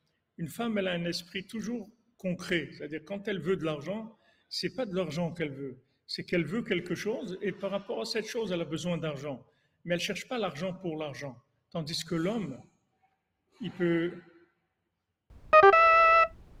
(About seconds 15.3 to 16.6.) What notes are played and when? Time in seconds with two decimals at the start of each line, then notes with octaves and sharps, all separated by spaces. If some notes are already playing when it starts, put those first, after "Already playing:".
15.53 D#5
15.63 G4
15.73 E5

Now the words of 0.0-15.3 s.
Une femme, elle a un esprit toujours concret. C'est-à-dire, quand elle veut de l'argent, c'est pas de l'argent qu'elle veut. C'est qu'elle veut quelque chose et par rapport à cette chose, elle a besoin d'argent. Mais elle cherche pas l'argent pour l'argent. Tandis que l'homme, il peut,